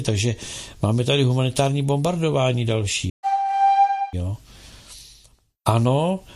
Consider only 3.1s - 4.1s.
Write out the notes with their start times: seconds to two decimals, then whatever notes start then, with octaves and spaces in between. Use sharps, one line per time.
3.24 G5
3.46 G5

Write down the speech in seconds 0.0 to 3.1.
Takže máme tady humanitární bombardování další.